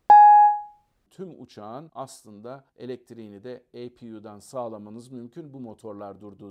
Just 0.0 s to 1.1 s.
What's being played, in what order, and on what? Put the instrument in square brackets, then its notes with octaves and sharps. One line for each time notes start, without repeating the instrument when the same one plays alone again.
[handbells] G#5